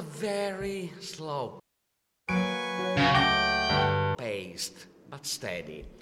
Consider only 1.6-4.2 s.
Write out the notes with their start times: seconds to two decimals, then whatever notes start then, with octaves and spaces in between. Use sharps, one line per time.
2.29 F#3 A#3 B4 G#5 C#6 D7
2.78 C#4 F#4
2.97 C#2 C#3 C#7
3.15 A3 F#5 G5 D6 A#6
3.70 G2 D3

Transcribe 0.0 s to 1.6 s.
a very slow